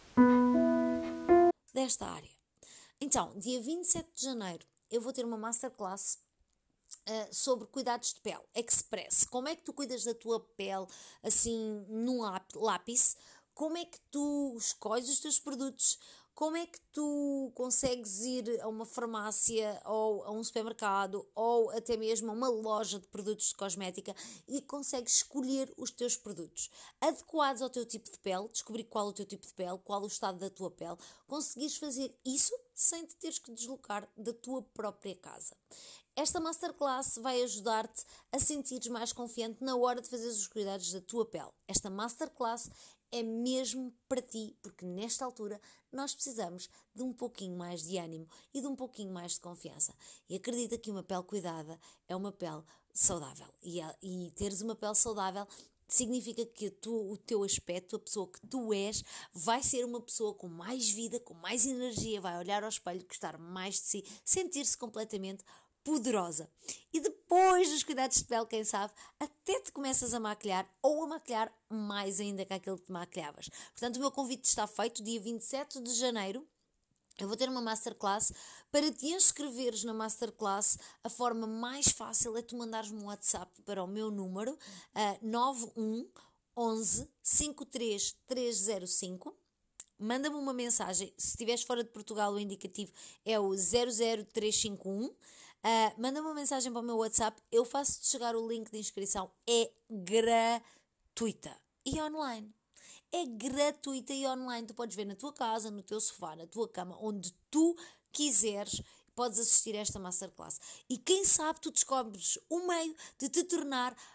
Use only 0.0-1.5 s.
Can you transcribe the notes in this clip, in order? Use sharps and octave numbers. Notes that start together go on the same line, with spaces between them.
B3
E4
F4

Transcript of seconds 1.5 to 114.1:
desta área. Então, dia 27 de janeiro, eu vou ter uma masterclass Uh, sobre cuidados de pele, express. Como é que tu cuidas da tua pele assim num lápis? Como é que tu escolhes os teus produtos? Como é que tu consegues ir a uma farmácia ou a um supermercado ou até mesmo a uma loja de produtos de cosmética e consegues escolher os teus produtos adequados ao teu tipo de pele, descobrir qual o teu tipo de pele, qual o estado da tua pele, conseguires fazer isso sem te teres que deslocar da tua própria casa. Esta masterclass vai ajudar-te a sentir mais confiante na hora de fazer os cuidados da tua pele. Esta masterclass é mesmo para ti, porque nesta altura nós precisamos de um pouquinho mais de ânimo e de um pouquinho mais de confiança. E acredita que uma pele cuidada é uma pele saudável. E, e teres uma pele saudável significa que tu, o teu aspecto, a pessoa que tu és, vai ser uma pessoa com mais vida, com mais energia, vai olhar ao espelho, gostar mais de si, sentir-se completamente poderosa. E depois dos cuidados de pele, quem sabe, até te começas a maquilhar ou a maquilhar mais ainda que aquilo que te maquilhavas. Portanto, o meu convite está feito dia 27 de janeiro. Eu vou ter uma masterclass. Para te inscreveres na masterclass, a forma mais fácil é tu mandares-me um WhatsApp para o meu número uh, 91 11 53 305 manda-me uma mensagem. Se estiveres fora de Portugal, o indicativo é o 00351. Uh, manda-me uma mensagem para o meu WhatsApp. Eu faço-te chegar o link de inscrição. É gratuita e online. É gratuita e online. Tu podes ver na tua casa, no teu sofá, na tua cama, onde tu quiseres podes assistir a esta masterclass. E quem sabe tu descobres o meio de te tornar